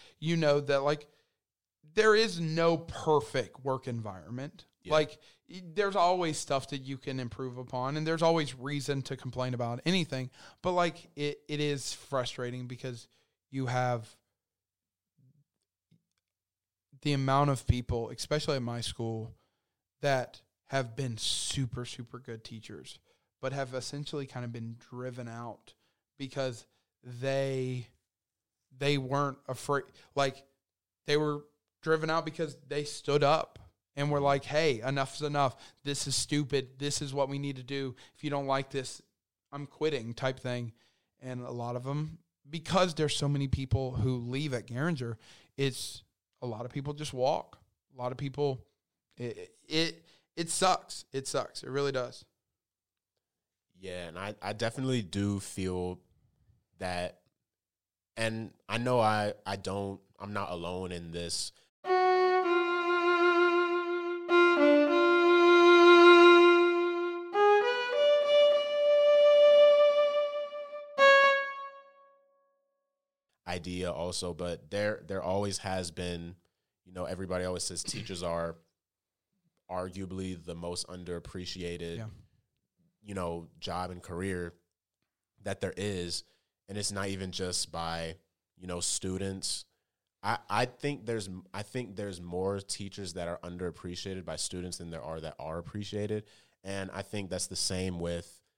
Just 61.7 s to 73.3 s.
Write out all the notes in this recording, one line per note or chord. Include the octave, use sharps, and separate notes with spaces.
F#4
F4
F4
D4
F4
G#4
B4
D5
D5
D5
C#5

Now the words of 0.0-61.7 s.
you know that like there is no perfect work environment. Yeah. Like there's always stuff that you can improve upon and there's always reason to complain about anything. But like it, it is frustrating because you have the amount of people, especially at my school, that have been super, super good teachers, but have essentially kind of been driven out because they they weren't afraid like they were driven out because they stood up and we're like, "Hey, enough's enough. This is stupid. This is what we need to do. If you don't like this, I'm quitting." type thing. And a lot of them because there's so many people who leave at Garinger, it's a lot of people just walk. A lot of people it it it sucks. It sucks. It really does. Yeah, and I, I definitely do feel that and I know I, I don't I'm not alone in this